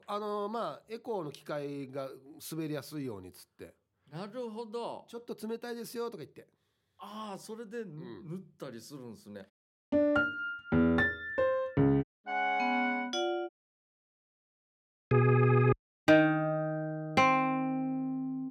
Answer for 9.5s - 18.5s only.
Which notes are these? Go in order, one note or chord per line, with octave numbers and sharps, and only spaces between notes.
D4
F6
E2
A6
C5
C#2
G#3 C#4 F#5
B3
F4 D5 F#5
B2 G#4
D#3
C4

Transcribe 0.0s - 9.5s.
あのーまあエコーの機械が滑りやすいようにっつって。なるほど。ちょっと冷たいですよとか言って。ああそれでぬ塗ったりするんですね。